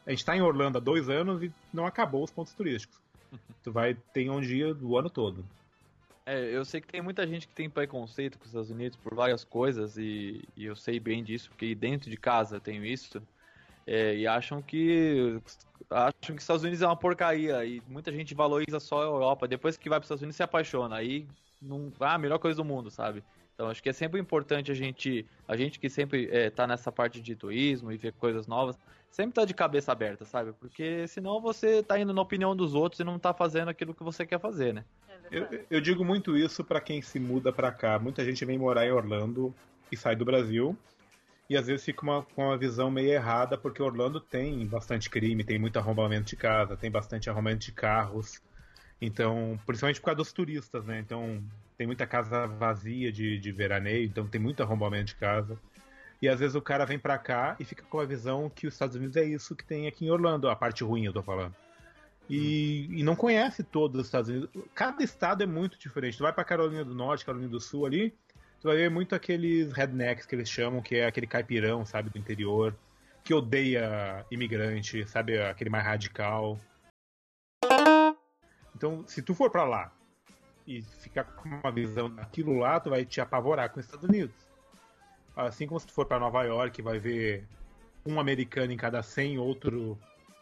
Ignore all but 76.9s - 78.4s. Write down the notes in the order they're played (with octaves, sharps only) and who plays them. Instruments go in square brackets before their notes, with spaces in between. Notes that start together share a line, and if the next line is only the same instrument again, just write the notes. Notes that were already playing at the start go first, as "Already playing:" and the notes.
[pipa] B3
C4
D4
D#4